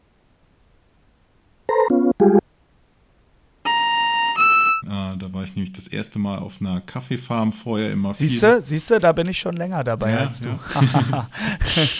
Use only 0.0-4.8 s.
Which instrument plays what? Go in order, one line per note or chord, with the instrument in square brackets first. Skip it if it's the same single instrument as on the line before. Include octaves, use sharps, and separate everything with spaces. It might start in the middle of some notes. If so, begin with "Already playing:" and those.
[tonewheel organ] A4 B4 C5 A#5
B3 C#4 F4
G3 G#3 F4 G4 G#4
[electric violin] A#5
E6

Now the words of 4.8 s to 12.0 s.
Äh, da war ich nämlich das erste Mal auf einer Kaffeefarm, vorher immer Siehst du, siehst du, da bin ich schon länger dabei ja, als du. Ja.